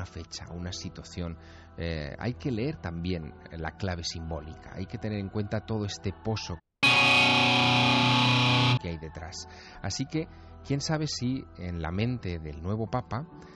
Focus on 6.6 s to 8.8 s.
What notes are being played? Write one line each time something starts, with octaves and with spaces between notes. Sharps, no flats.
B2 C#4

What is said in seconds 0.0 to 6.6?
fecha, a una situación, hay que leer también la clave simbólica, hay que tener en cuenta todo este pozo